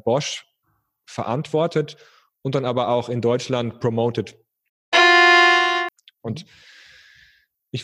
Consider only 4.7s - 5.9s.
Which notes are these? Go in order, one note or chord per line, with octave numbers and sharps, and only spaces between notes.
F4 F#4